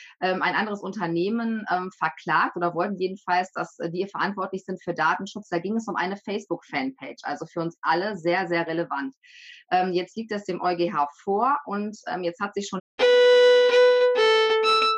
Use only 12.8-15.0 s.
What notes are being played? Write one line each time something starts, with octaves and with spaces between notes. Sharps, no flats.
B4
B4
A4
E6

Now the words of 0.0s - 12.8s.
ähm, ein anderes Unternehmen ähm, verklagt oder wollten jedenfalls, dass äh, die verantwortlich sind für Datenschutz. Da ging es um eine Facebook-Fanpage, also für uns alle sehr, sehr relevant. Ähm, jetzt liegt es dem EuGH vor und ähm, jetzt hat sich schon